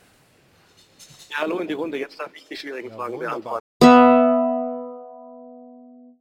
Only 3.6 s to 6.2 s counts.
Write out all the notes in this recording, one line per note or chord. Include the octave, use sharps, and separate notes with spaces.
B3 E5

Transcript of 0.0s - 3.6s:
Ja, hallo in die Runde. Jetzt darf ich die schwierigen Fragen wunderbar.